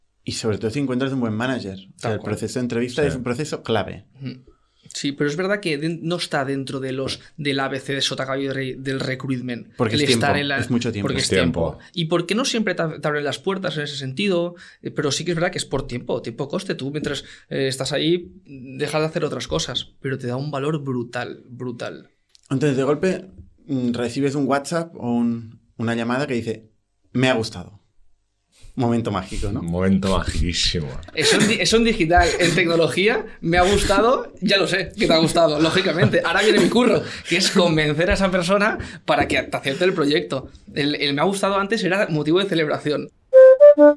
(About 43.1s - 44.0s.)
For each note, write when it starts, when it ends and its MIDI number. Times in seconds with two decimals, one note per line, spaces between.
43.33 43.52 72
43.59 43.70 74
43.76 43.88 62